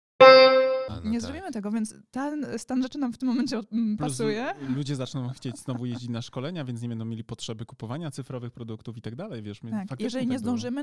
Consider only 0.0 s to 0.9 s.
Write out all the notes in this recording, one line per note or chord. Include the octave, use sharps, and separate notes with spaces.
C4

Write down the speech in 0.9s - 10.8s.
No nie tak. zrobimy tego, więc ten stan rzeczy nam w tym momencie mm, pasuje. ludzie zaczną chcieć znowu jeździć na szkolenia, więc nie będą mieli potrzeby kupowania cyfrowych produktów i tak dalej, wiesz. Tak. Jeżeli nie tak zdążymy, było.